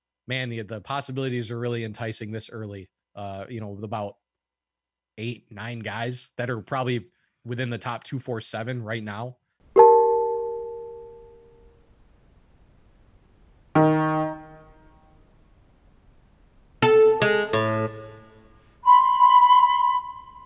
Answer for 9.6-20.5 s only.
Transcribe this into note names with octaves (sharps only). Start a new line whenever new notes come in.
G4 A#4 A5
D#3
A4
G#3
A2
B5 C6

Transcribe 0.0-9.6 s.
man, the the possibilities are really enticing this early. Uh, you know, with about eight, nine guys that are probably within the top two, four, seven right now.